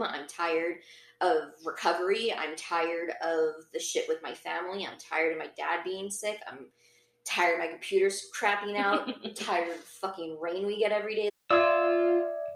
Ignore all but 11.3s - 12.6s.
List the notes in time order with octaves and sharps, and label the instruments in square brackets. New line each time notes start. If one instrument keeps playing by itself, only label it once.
[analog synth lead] F4 [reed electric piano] D5 E5 G#6 [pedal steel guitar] E6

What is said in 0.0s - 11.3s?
I'm tired of recovery. I'm tired of the shit with my family. I'm tired of my dad being sick. I'm tired of my computer's crapping out. I'm tired of the fucking rain we get every day.